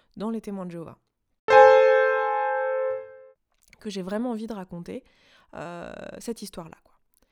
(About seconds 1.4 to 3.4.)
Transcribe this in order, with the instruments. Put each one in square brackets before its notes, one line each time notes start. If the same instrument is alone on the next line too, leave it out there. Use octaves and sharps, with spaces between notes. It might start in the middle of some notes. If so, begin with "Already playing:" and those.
[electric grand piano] A4 C5 G#5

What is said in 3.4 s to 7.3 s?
Que j'ai vraiment envie de raconter euh, cette histoire-là.